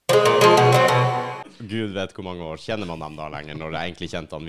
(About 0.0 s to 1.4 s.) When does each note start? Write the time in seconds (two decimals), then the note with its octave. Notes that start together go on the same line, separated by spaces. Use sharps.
0.09 F3
0.13 G#3
0.25 A#2
0.41 F3 G#3
0.57 B2
0.72 F#3 A3 C4
0.88 B2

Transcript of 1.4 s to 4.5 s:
gud vet hvor mange år, kjenner man dem da lenger, når jeg egentlig kjente han